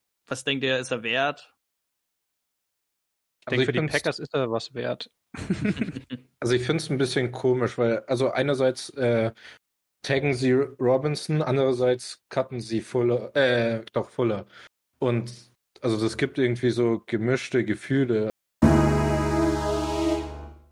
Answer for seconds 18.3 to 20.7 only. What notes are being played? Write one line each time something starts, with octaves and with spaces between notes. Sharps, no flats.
G1 D2 D#4 E4 G#4